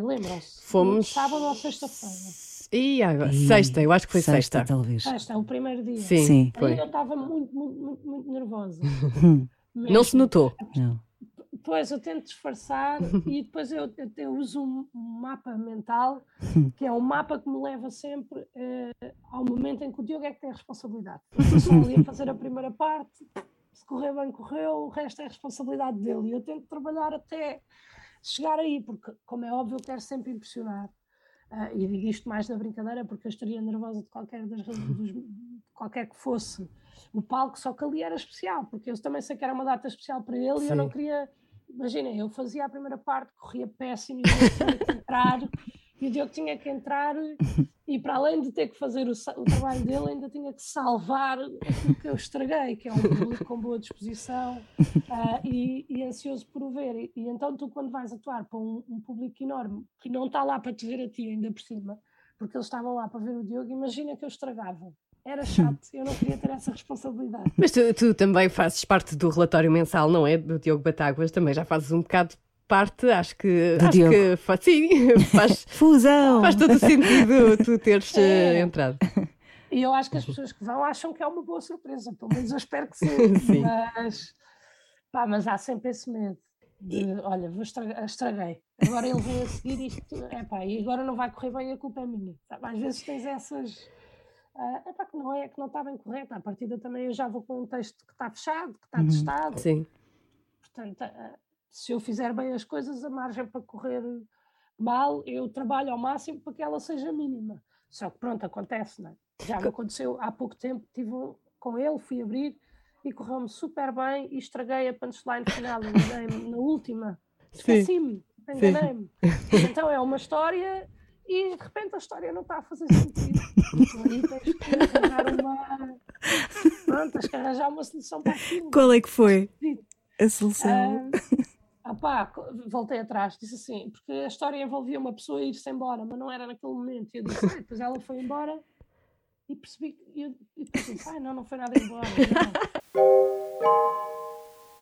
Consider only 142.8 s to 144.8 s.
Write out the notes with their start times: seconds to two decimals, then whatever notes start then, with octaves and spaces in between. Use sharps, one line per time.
142.95 G4 C5 D#5 G5
143.61 A#4 D#5 G#5 C6